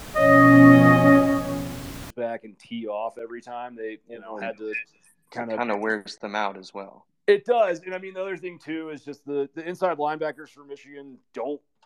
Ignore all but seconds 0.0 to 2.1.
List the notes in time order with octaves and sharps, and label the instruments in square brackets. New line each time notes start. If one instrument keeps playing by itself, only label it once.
[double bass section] B2 F3 C#4 [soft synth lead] C#5 [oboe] D#5